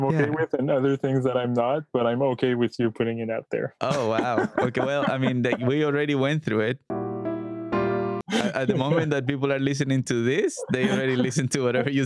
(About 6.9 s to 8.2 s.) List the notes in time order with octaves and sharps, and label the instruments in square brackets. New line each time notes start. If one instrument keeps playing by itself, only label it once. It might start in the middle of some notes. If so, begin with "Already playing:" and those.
Already playing: [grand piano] A#2 G3 E4 F#4
E4
A#2 G3 F4